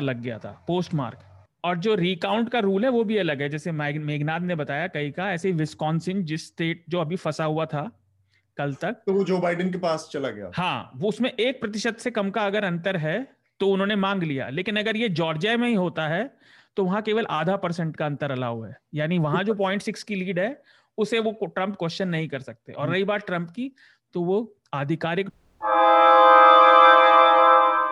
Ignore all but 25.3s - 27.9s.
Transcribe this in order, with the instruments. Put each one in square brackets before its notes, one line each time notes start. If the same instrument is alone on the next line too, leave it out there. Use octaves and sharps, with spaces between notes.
[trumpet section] D#4 E4 C5 G#5 D6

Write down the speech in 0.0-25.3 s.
लग गया था पोस्ट मार्क और जो रिकाउंट का रूल है, वो भी अलग है। जैसे मेघनाथ ने बताया कई का, ऐसे विस्कॉन्सिन, जिस स्टेट जो अभी फंसा हुआ था कल तक। तो वो जो बाइडेन के पास चला गया। हाँ वो उसमें एक प्रतिशत से कम का अगर अंतर है तो उन्होंने मांग लिया। लेकिन अगर ये जॉर्जिया में ही होता है तो वहाँ केवल आधा परसेंट का अंतर अलाउ है। यानी वहाँ जो पॉइंट सिक्स की लीड है उसे वो ट्रंप क्वेश्चन नहीं कर सकते। और रही बात ट्रंप की तो वो आधिकारिक